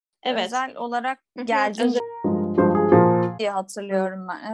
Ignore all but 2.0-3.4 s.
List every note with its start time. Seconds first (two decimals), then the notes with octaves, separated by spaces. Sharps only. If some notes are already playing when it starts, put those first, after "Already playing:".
Already playing: A#4
2.24 G2 F3 G#3
2.58 G2 F3 G#3 C5
2.75 G#4
2.92 A#2 F3 A#3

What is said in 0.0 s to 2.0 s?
Evet. Özel olarak geldin Özel.